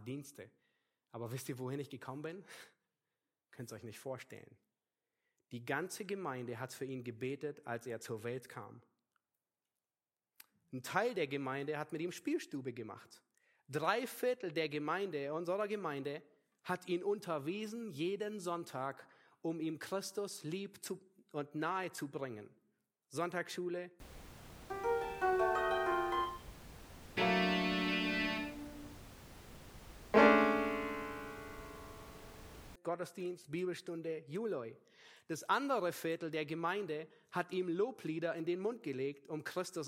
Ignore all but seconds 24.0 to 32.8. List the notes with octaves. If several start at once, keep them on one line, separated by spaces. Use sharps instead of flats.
G4
A#4
A5
F#4
A3
D#5
G5
F4
C6
F#3 A3 A#3 D4 E4 A4
G#3 A3 C#4 D4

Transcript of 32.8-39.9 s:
Gottesdienst, Bibelstunde, Juloi. Das andere Viertel der Gemeinde hat ihm Loblieder in den Mund gelegt, um Christus